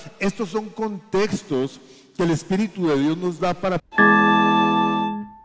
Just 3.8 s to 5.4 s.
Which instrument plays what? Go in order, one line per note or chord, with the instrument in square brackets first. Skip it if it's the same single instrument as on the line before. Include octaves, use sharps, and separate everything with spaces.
[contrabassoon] E2 [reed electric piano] G#3 G#6 A6 [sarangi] A5 [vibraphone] D6